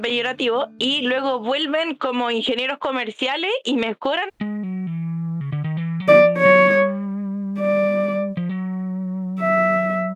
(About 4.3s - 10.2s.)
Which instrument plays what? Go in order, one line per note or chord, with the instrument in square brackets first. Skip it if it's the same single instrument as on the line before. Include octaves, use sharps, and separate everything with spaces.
[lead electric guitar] G#3
F#3
E3
C#3
D3
D#3
E3
F#3
[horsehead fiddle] D5
[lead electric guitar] F3
[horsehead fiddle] C#5
[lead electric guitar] F#3
G3
[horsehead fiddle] D5
[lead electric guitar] F3
F#3
[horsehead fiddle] E5